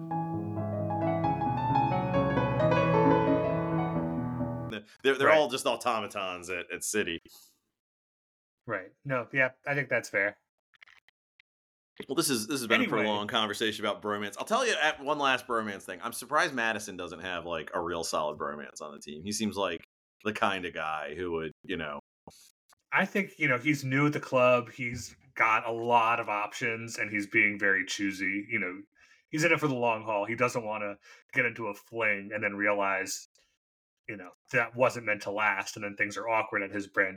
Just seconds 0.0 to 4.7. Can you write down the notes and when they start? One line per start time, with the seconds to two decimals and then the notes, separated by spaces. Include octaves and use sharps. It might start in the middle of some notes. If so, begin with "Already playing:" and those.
Already playing: E3
0.11 E3 G#5
0.34 G#2
0.56 G#2 E5
0.73 D#5
0.78 E3
0.90 G#5
1.01 E3 E5
1.07 F#5
1.24 C#2 G#5
1.41 G#5
1.46 B2
1.57 A5
1.69 C#2
1.75 G#5
1.91 F#3 F#5
2.14 C#2 C#5
2.30 C#5
2.36 B2 B4
2.59 E3 D#5
2.71 B4
2.76 C#5
2.82 E3
2.94 A4
3.04 F#2
3.11 B4
3.27 F#2 D#5
3.44 E5
3.50 E3
3.72 E3
3.78 F#5
3.95 E2
4.17 B2
4.40 E2